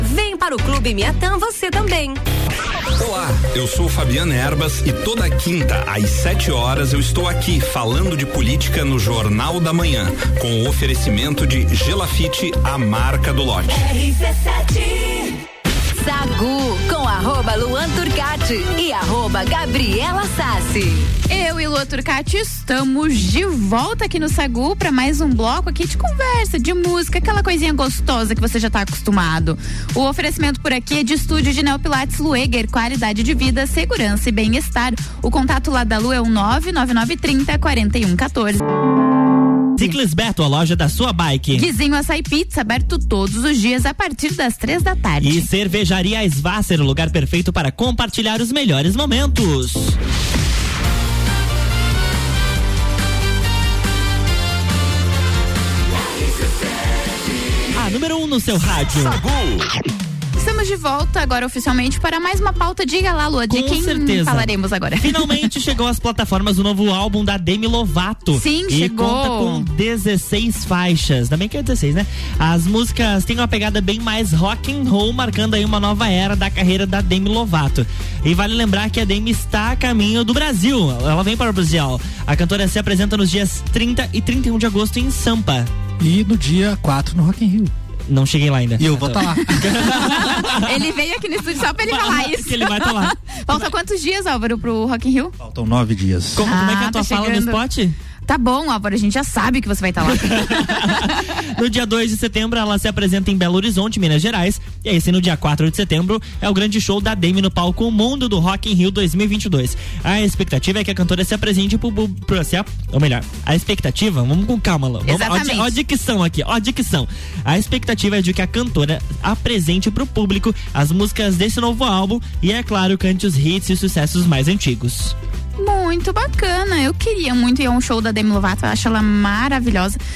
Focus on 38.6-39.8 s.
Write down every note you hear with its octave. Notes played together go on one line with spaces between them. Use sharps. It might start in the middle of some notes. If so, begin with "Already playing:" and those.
Already playing: D2 D3
F#3
C4
D2
D3
F#3